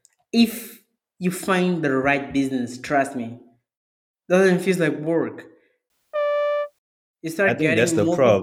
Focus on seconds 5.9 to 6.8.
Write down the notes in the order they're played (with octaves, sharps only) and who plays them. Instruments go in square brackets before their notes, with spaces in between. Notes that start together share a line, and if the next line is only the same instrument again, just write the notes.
[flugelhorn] D5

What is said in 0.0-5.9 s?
If you find the right business, trust me, doesn't feel like work.